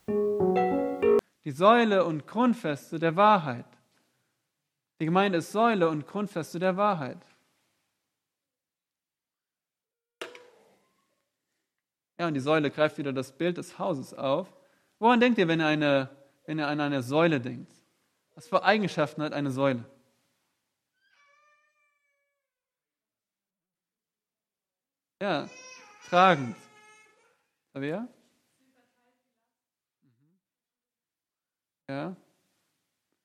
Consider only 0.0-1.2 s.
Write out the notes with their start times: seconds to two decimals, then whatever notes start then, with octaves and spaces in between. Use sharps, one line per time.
0.08 G#3 G#4
0.40 F#3
0.56 B4 F#5
0.71 C#4
1.02 A#3 G#4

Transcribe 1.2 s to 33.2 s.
die Säule und Grundfeste der Wahrheit. Die Gemeinde ist Säule und Grundfeste der Wahrheit. Ja, und die Säule greift wieder das Bild des Hauses auf. Woran denkt ihr, wenn ihr, eine, wenn ihr an eine Säule denkt? Was für Eigenschaften hat eine Säule? Ja, tragend. Tabea? Ja?